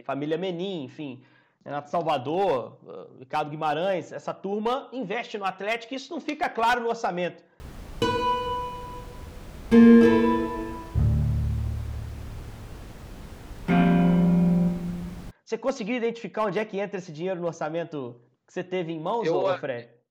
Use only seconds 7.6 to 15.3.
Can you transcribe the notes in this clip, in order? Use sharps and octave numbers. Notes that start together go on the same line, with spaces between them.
B4
A#3 F4 A4
E4 A4 B4
D1 D2
F3 G3 A#3 C4 F4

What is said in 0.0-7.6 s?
família Menin, enfim, Renato Salvador, Ricardo Guimarães, essa turma investe no Atlético e isso não fica claro no orçamento.